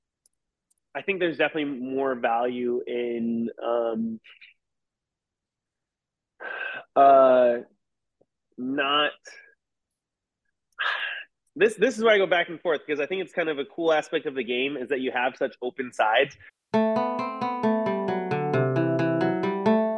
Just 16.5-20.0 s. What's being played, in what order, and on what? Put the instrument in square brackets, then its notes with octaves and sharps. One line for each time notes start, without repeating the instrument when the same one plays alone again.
[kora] A3
B3
C4
B3
A3
G3
F#3
D3
C3
E3
E3
F#3
G3
A3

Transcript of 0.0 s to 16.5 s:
I think there's definitely more value in, um, uh, not. this this is where I go back and forth because I think it's kind of a cool aspect of the game is that you have such open sides.